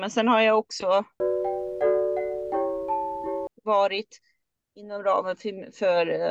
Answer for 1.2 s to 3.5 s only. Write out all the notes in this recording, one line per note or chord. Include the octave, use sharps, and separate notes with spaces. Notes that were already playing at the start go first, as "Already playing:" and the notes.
Already playing: F#4 B4 D5
G5
F#4 A4 D5 F#5
F#5
E4 G4 C#5 G5
A5
E4 G4 C#5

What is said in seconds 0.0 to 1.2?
Men sen har jag också